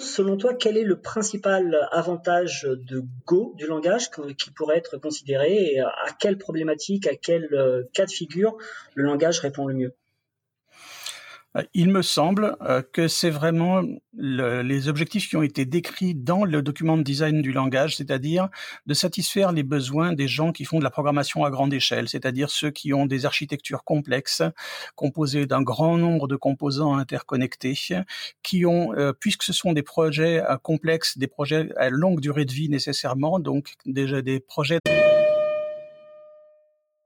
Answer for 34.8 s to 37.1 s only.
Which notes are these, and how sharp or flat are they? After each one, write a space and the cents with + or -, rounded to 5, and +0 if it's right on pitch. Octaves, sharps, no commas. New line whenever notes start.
D#5 -40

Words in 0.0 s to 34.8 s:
selon toi, quel est le principal avantage de Go, du langage, qui pourrait être considéré et à quelle problématique, à quel euh, cas de figure le langage répond le mieux? Il me semble euh, que c'est vraiment les objectifs qui ont été décrits dans le document de design du langage, c'est-à-dire de satisfaire les besoins des gens qui font de la programmation à grande échelle, c'est-à-dire ceux qui ont des architectures complexes, composées d'un grand nombre de composants interconnectés, qui ont, euh, puisque ce sont des projets complexes, des projets à longue durée de vie nécessairement, donc déjà des projets